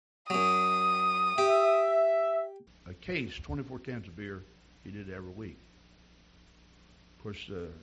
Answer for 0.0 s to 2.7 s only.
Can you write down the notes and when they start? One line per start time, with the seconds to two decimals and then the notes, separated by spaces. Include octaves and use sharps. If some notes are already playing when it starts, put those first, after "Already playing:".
0.30 F#2 F#3 D#6
1.38 G4 E5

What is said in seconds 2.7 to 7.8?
a case, 24 cans of beer. He did every week. Of course, uh,